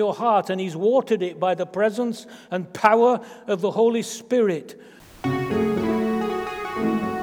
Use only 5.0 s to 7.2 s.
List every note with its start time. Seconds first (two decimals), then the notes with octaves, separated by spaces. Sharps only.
5.24 C#3 F#4
5.50 F#3 A3 G#4
5.76 F#3 A3 F#4
5.83 E4
5.91 F#4
6.21 G#4
6.30 F#4
6.47 G#4
6.65 F#4
6.76 A3
6.81 E3 G#3
7.02 F#3